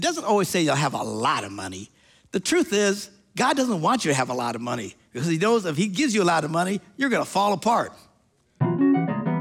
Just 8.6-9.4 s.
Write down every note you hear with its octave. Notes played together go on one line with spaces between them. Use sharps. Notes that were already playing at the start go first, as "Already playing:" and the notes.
B2 E3 F#3 A#3 F4
C#4 F#4
E3 G4 F#5
C#2 A2 G#3 A#3 D5
E3 G3 A#3 B3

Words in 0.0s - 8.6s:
doesn't always say you'll have a lot of money. The truth is, God doesn't want you to have a lot of money because He knows if He gives you a lot of money, you're going to fall apart.